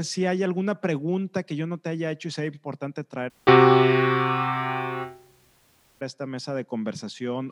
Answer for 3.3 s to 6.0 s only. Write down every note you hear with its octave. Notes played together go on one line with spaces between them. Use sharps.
C3 F#4 G4